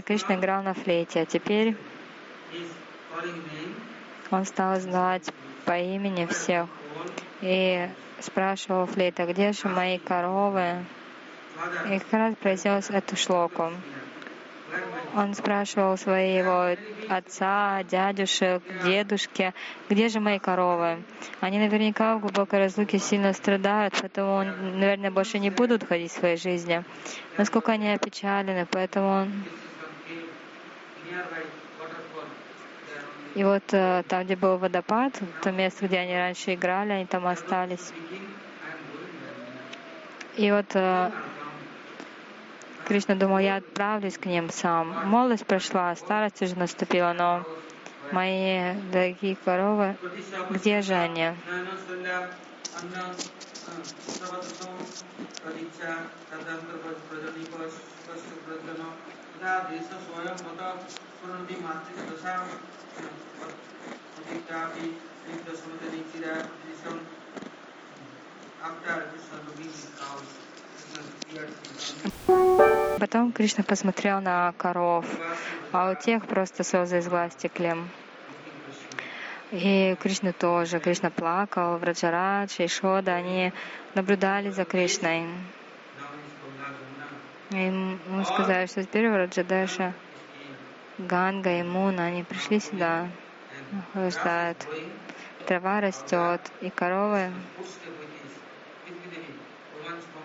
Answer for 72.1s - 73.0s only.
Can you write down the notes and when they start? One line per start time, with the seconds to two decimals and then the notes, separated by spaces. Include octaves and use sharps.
72.29 F#4
72.59 A4 D5 G5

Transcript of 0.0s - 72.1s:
Кришна играл на флейте, а теперь he is calling name он стал звать по имени всех и спрашивал Флейта, где же мои коровы? И как раз произнес эту шлоку. Он спрашивал своего отца, дядюшек, дедушки, где же мои коровы? Они наверняка в глубокой разлуке сильно страдают, поэтому, наверное, больше не будут ходить в своей жизни. Насколько они опечалены, поэтому он... И вот э, там, где был водопад, то место, где они раньше играли, они там остались. И вот э, Кришна думал, я отправлюсь к ним сам. Молодость прошла, старость уже наступила, но мои дорогие коровы, где же они? А